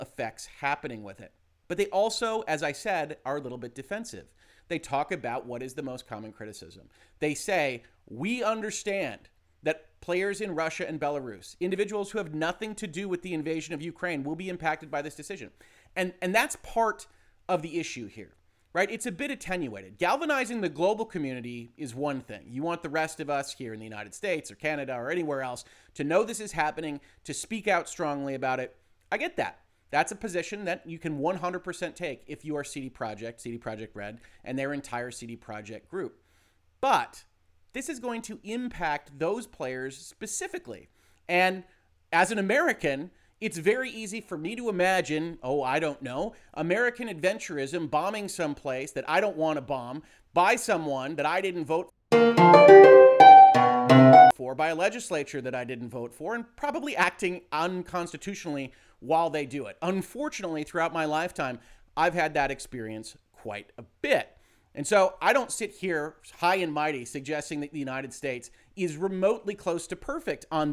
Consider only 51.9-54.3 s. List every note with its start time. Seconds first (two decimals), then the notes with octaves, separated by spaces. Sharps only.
52.12 A#3
52.37 F3
52.53 D5
52.68 G4
52.84 C5
53.20 G5
53.54 B2
53.89 C3
54.13 F#5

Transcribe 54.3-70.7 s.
for, by a legislature that I didn't vote for, and probably acting unconstitutionally while they do it. Unfortunately, throughout my lifetime, I've had that experience quite a bit. And so I don't sit here high and mighty suggesting that the United States is remotely close to perfect on